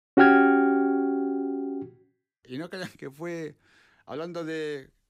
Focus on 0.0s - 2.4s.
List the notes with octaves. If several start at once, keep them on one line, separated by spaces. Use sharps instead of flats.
C#4 F#4 G4 G5 F6 G#6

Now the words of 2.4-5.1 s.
Y no crean que fue hablando de